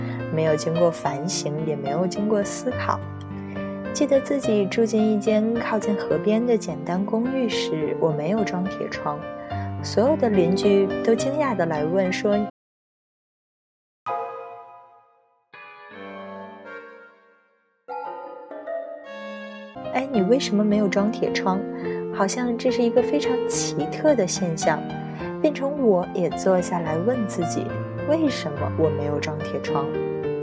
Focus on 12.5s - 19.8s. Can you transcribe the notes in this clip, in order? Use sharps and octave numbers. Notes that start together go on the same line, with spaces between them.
A#4 C5 F5 G#5 B5 D#6
G#4 B4 D5
G2 A3 D4 C#5 G5
A#4 C5 C#5
B4 F#5 G#5 A5
E4 F4 A4 C5 C#5 B5
D#4
D4 G#4 C#5 D#5
C5 D5 E5 D#6
G#3 C#5 A5